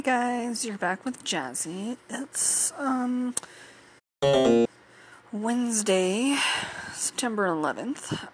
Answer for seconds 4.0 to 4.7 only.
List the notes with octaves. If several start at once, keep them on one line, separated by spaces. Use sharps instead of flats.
C#3
C3
A#2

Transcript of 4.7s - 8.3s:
Wednesday, September 11th.